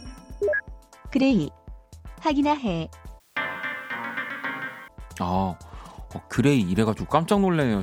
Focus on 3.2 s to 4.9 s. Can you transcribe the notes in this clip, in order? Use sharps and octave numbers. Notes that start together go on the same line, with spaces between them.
F#2 D3 F#3 B3 C4 D4
C4 D4
A#2 F#3 B3 C4
C#4
C4 D4
C#4
C3 D#3 G#3 C4 C#4
C4